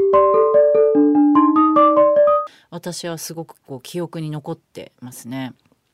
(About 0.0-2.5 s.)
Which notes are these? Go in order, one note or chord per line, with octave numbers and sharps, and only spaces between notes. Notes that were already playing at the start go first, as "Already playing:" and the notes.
Already playing: G4
D5 C6
A4
D5
A4
D4
D4
D#4 C6
D#4 D#6
D5 D6
D5 C6
D5
D#6